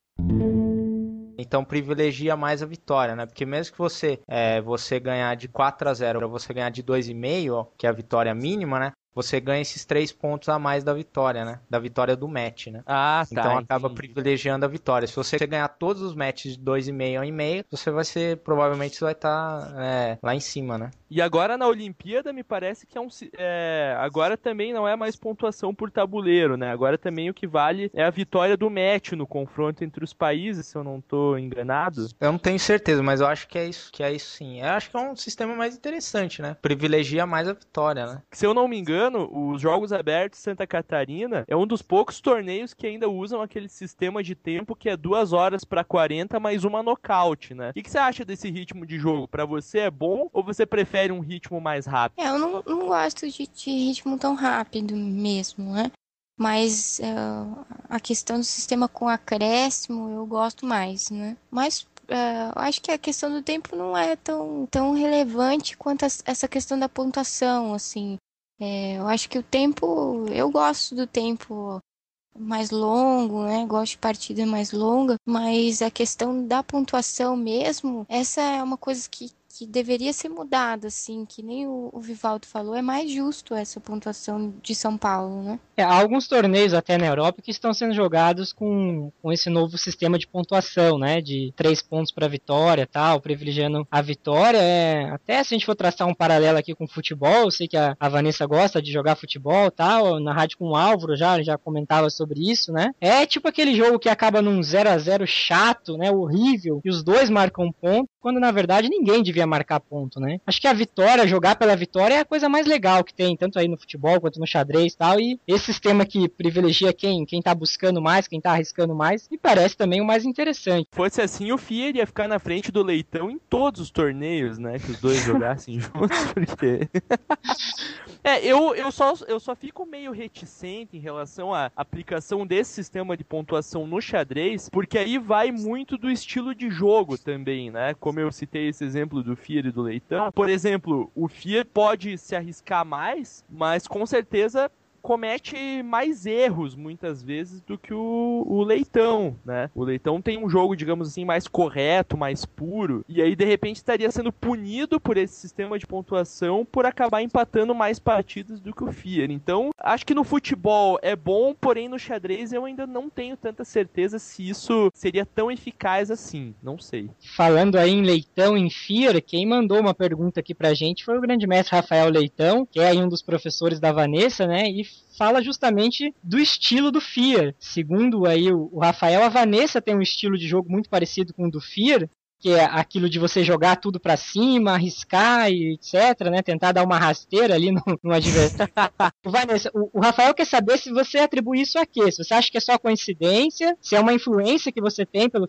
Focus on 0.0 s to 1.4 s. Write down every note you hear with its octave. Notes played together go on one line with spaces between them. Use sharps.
F2
A2
A3